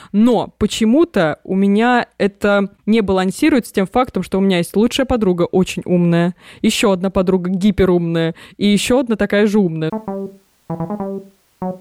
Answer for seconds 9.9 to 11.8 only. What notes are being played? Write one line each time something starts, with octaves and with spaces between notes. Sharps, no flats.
A3
G3
E3
E3
G#3
G3
F#3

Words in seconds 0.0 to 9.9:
Но почему-то у меня это не балансирует с тем фактом, что у меня есть лучшая подруга, очень умная, еще одна подруга гиперумная, и еще одна такая же умная.